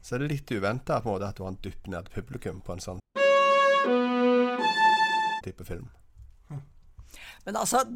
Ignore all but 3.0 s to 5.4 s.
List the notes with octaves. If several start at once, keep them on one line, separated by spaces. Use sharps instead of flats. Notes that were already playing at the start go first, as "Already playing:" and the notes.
C#5
B3
A5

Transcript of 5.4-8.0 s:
type film. Men altså,